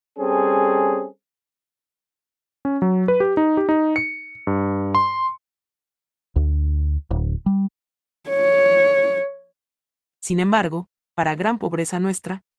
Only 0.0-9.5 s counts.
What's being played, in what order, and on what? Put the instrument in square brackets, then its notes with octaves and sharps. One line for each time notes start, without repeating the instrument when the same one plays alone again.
[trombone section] G3 C4 C#4 G#4 A4
[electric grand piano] C#4
F#3
B4
G4
D#4
G4
D#4
C#7
G2
C6
[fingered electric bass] D2
D1
G3
[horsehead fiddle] C#5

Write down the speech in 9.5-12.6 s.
Sin embargo, para gran pobreza nuestra,